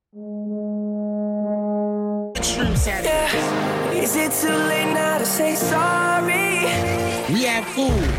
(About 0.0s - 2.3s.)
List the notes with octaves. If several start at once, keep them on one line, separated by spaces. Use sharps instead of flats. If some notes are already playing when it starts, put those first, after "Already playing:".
G#3
G#3
G#3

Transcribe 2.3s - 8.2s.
Extreme Saturday. Is it too late now to say sorry? We have food,